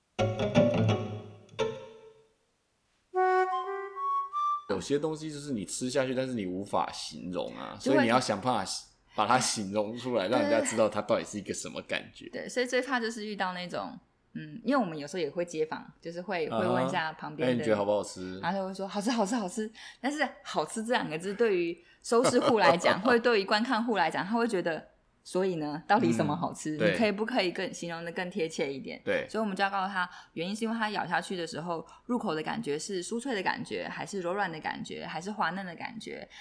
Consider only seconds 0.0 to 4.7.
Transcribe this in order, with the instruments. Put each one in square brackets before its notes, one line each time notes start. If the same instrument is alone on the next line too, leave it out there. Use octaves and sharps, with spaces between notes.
[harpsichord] G#2 F#4 C#5 F5
C3 G#3
E2 B2 E3 G3 C4 C#4
F2 A2
G#2 F#4 G#4
A4 A#4 C5
[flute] F#4
C6
G4
C#6
D6